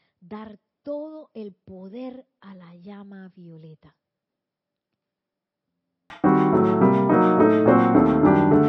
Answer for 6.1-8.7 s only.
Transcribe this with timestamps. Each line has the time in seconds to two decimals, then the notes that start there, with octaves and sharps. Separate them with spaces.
6.24 D#3 G3 C4 F#4
6.53 A2 F#3 A3
6.80 C3 G3 A#3
7.09 F#3 A#3 D#4
7.37 A2 A3 D#4 A4
7.66 A#2 F#3 C4 F#4 C5
7.95 D#2 D#3 A3 C4
8.23 F#2 D#3 G3 D4 G4
8.51 D3 A3